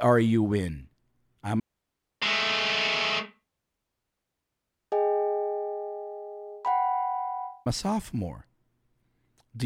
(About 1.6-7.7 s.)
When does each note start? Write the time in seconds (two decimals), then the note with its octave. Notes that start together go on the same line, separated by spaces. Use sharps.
2.23 G#3 A3
4.92 G#4 D#5 G5 G#5
6.65 F#5 G5 B5